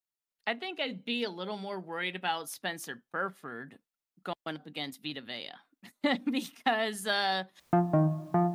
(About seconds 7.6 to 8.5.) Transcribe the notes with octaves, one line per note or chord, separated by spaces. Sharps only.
F3
D#3
F3